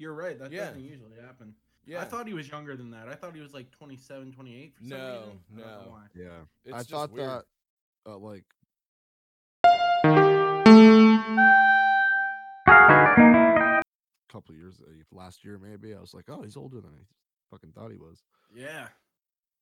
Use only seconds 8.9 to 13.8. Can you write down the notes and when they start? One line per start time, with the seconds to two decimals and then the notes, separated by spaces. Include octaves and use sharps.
9.64 F5
10.04 D#3
10.17 G4
10.66 A3
11.38 G5
12.68 F#4 G#4 A#4 F5
12.88 D3 D#4 F#4 B4 G#5
13.06 D5
13.17 A#3 D#4
13.34 E4
13.56 D#5 G5